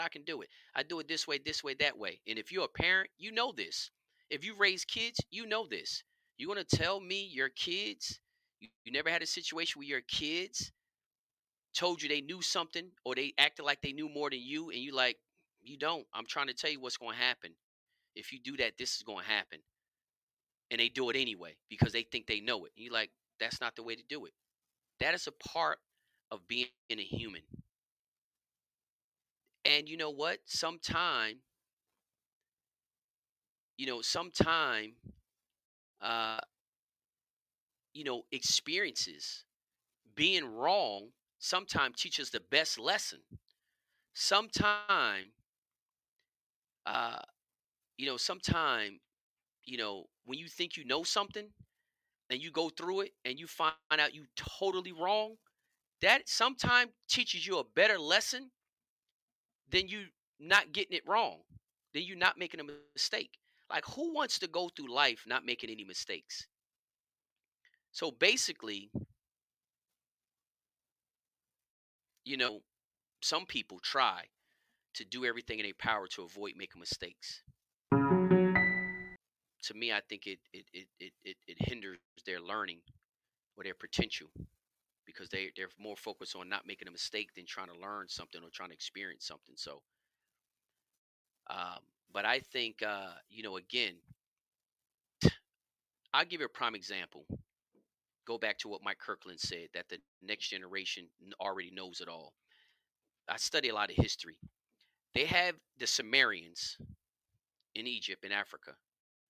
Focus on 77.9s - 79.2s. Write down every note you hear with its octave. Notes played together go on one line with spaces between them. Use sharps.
C#3
F#3
F#3
B6